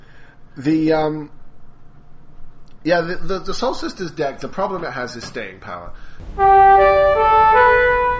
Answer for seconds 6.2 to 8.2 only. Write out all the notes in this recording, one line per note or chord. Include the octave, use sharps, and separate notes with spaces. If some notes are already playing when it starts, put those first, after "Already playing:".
G4
D5
A4
B4